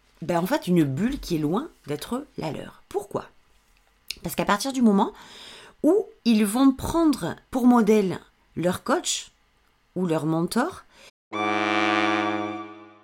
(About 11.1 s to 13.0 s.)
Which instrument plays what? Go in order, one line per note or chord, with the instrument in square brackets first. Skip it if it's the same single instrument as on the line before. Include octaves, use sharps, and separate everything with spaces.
[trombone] G#2 [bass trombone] E4 [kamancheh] F#5 D6